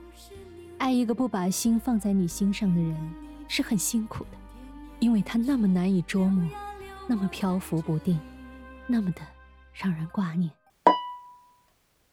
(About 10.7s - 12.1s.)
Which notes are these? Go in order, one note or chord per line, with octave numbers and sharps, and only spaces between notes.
B5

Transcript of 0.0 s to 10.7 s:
爱一个不把心放在你心上的人，是很辛苦的，因为他那么难以捉摸，那么漂浮不定，那么的让人挂念，